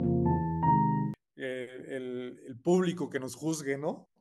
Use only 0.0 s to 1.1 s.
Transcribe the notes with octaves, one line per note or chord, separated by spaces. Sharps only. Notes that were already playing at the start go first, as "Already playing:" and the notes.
Already playing: F2 C#3 F3 A#3
E2 A5
C3 D#3 G#3 A#5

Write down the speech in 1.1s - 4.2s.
eh, el, público que nos juzgue, ¿no?